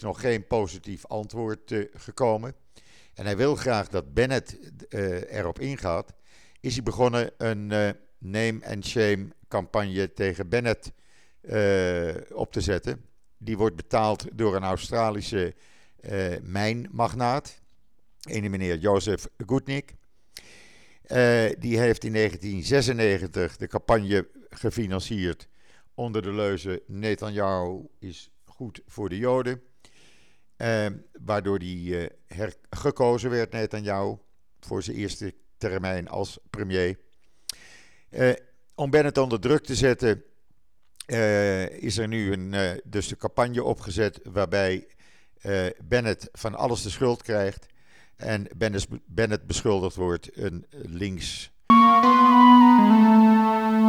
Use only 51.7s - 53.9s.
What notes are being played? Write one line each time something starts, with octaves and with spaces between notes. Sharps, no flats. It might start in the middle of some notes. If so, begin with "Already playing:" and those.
Already playing: A#3 C#6
B3 C6
B5
A#5
G#3
A3 A5